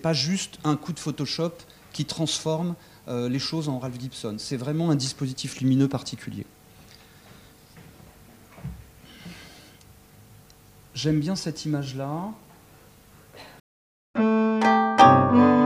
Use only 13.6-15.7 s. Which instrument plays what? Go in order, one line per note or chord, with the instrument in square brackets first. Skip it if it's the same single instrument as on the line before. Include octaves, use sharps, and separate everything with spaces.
[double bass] A3
[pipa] C3 G4
[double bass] G1 C3 [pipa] D#4 G4 C#5
[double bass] D3 B3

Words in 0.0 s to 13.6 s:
pas juste un coup de Photoshop qui transforme euh, les choses en Ralph Gibson. C'est vraiment un dispositif lumineux particulier. J'aime bien cette image-là.